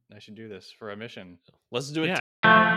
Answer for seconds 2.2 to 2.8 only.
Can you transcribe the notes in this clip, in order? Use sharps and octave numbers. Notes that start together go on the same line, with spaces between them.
F3 A3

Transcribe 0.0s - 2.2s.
I should do this for a mission. Let's do a Yeah.